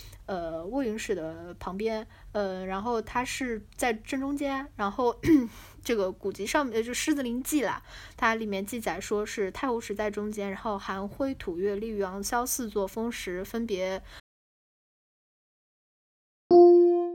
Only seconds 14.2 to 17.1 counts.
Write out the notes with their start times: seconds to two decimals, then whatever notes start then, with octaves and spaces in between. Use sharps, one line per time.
16.51 F4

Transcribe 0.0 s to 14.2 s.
呃，卧云石的旁边，呃，然后它是在正中间，然后这个古籍上面就《狮子林记》啦，它里面记载说是太湖石在中间，然后含灰土月立于昂霄四座峰石分别，